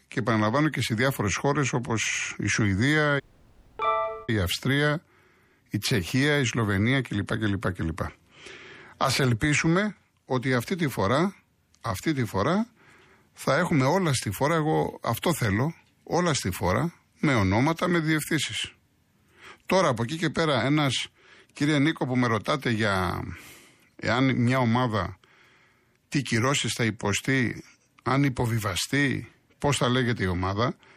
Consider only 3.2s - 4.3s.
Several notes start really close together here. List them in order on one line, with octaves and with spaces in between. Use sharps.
A4 D6 E5